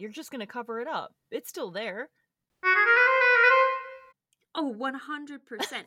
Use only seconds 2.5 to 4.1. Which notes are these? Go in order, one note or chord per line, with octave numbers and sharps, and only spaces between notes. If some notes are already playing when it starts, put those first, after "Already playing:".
F#4
G#4
A#4
B4
C5
B4
A#4
B4
C5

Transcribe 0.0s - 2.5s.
You're just going to cover it up. It's still there.